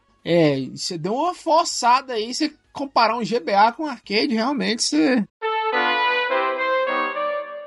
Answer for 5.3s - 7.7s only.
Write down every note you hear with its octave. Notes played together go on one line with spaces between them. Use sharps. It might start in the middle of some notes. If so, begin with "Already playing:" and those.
A4
B3 D4 F4 B4
C4 E4 G4 C5
C5
G3 B3 D#4 G4 C#5
D5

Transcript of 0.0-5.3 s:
É, você deu uma forçada aí, você comparar um GBA com um arcade, realmente você.